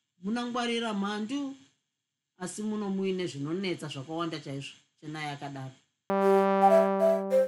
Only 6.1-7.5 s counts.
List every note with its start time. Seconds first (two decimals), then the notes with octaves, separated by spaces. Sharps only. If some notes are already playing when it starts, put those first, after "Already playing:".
Already playing: G3
6.23 G4
6.62 G5
6.70 E5
7.00 E5
7.31 C5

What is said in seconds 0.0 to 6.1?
munangwarira mhandu asi muno muine zvinonetsa zvakawanda chaizvo chenai akadaro